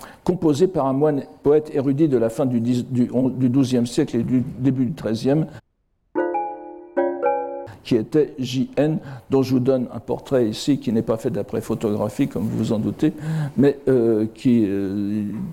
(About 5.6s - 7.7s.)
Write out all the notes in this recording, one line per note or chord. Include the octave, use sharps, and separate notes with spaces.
D#4 F4 A4 C5 D5 F5
G#5
C#4 F4 C#5 D5 F5 G5
B4 C#5 G#5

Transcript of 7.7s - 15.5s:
qui était J.N., dont je vous donne un portrait ici qui n'est pas fait d'après photographie, comme vous vous en doutez, mais euh, qui,